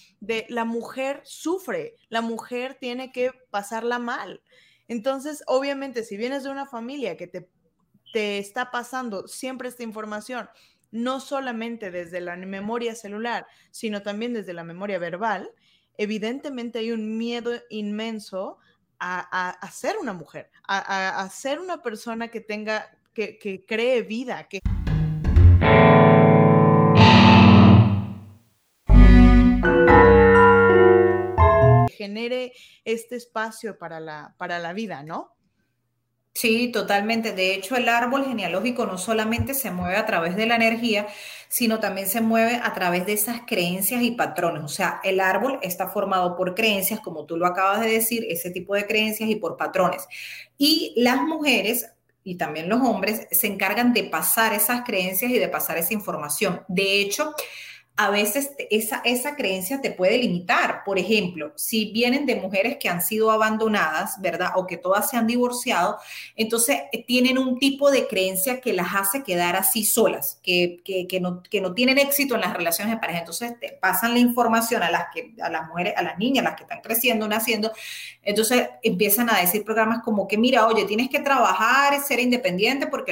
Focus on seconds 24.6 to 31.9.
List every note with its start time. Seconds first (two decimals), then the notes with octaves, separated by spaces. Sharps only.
24.66 D4
24.87 D#3
25.24 D#1 C#2
25.36 F2
25.62 E2 A2 D3
26.97 G2 A#2 A5
28.90 G1 F#3 B3
29.63 F3 C#4 B4 F#6
29.88 C2 G2 A#4 G#5 A5 B6
30.35 B5 F6
30.70 F4 F#4
31.38 E2 G#4 E5 A5 C6
31.62 B2 F5